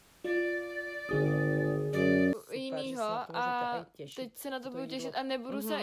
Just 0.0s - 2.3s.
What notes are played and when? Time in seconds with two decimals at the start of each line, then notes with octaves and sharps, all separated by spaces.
0.25 F4 D5
1.09 G#1 D3 G#4 D#6
1.93 F#2 D5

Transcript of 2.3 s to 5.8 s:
jiného a teď se na to to budu těšit a nebudu se, Mhm.